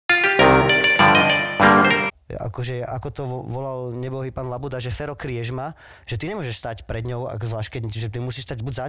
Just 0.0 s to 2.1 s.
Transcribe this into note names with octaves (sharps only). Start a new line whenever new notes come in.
F4
G4
C2 C3 D#3 A#4
D5
D5
G2 D3 F3 D5
D#5
D5
G2 D3 G3 A#3
C5
A#4